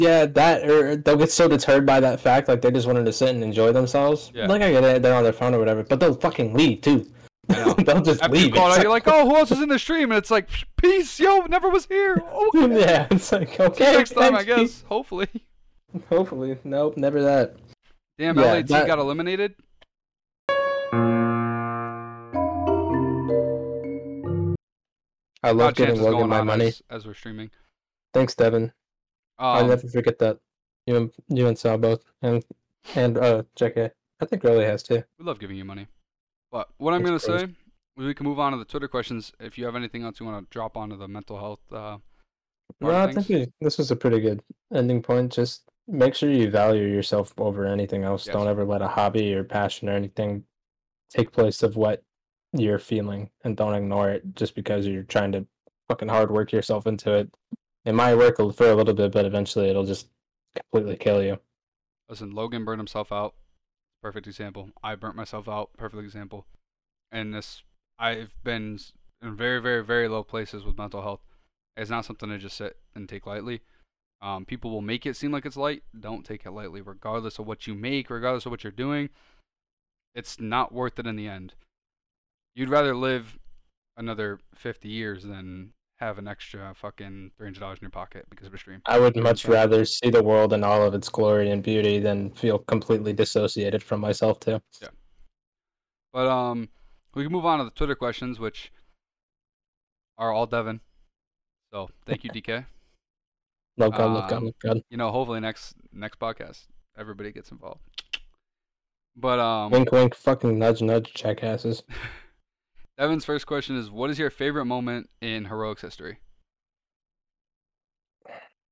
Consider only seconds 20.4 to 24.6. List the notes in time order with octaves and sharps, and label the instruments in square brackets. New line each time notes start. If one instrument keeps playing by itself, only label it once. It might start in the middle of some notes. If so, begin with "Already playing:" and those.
[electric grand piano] C#5
A#2
[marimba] F2 C#4 D#5 F5 B5
E4 G4 E5 A#5
C3 C4 C#4 B5 A6
A#4 D5
C#4
G2 C#3 E3